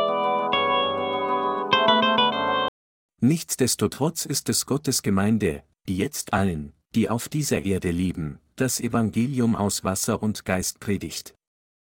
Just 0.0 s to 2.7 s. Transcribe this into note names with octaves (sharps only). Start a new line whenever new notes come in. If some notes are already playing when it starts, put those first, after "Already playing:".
Already playing: E3 G#3 D5
B3
B3
G#3
G2 C#5
B3
G2
B3
B3
B3
G#3
B3
A3 C5
A3 B4
A3 C5
D3 B4
F#2 C5
F#3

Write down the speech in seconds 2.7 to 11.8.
Nichtsdestotrotz ist es Gottes Gemeinde, die jetzt allen, die auf dieser Erde leben, das Evangelium aus Wasser und Geist predigt.